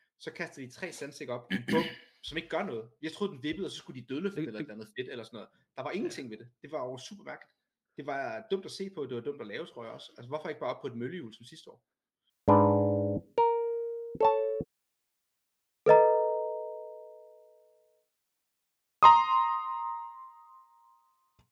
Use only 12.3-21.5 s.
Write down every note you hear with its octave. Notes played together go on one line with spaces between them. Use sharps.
G#2 D4 B4
A#4
A4 C#5 A5
A4 B4 D#5 A#5
A#5 C6 D#6